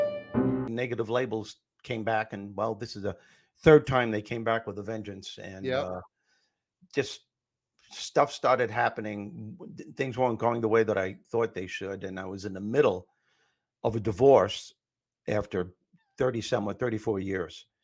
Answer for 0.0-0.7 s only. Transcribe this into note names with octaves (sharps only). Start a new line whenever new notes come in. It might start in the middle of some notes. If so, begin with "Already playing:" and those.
Already playing: D5
C2 B2 G3 C4